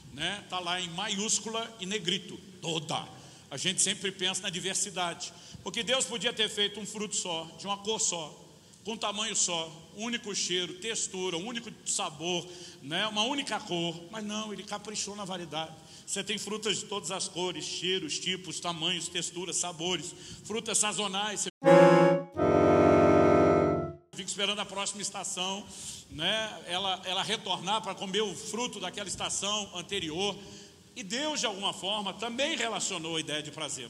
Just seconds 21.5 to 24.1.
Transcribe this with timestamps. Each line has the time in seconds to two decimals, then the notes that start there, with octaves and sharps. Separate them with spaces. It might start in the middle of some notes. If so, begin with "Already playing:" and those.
21.65 E3 F3 C4 C#4 C#5
22.37 E2 G2 D3 D#4 F4 E5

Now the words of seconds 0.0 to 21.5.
né? Está lá em maiúscula e negrito, toda. A gente sempre pensa na diversidade, porque Deus podia ter feito um fruto só, de uma cor só, com tamanho só, único cheiro, textura, único sabor, né? uma única cor, mas não, ele caprichou na variedade. Você tem frutas de todas as cores, cheiros, tipos, tamanhos, texturas, sabores, frutas sazonais, você